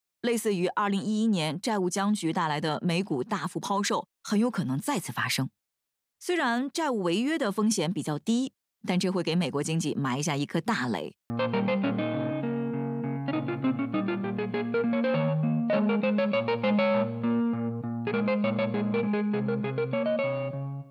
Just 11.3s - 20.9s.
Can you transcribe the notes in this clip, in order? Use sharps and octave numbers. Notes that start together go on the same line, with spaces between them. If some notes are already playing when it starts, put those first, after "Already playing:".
Already playing: A#2
C5
G3 A#4
C5
A#2 C#4
D#4
C#3
A#3
C#3
C#3
C#4
A#2 D#4
F4
A#2 C4
C#4
G3 D#4
F4
A#2 G4
G#4
A#3 G#4
A#4
A#3
C#5
C5
D#3 C#5
A#3
D#5
G#3 C#5
A#4
G#3 C5
C#5
A#2 C#5
A#4
G#3 C5
C#5
A#2
A#3
A#2
A#2
G#4
G#3 A#4
C5
A#2 C#5
C#5
G#3 G#4
A#4
G#3
G#4
C3 G#4
A#4
C3 G#4
A#4
A#3 C#5
D#5
C3 C#5
C#3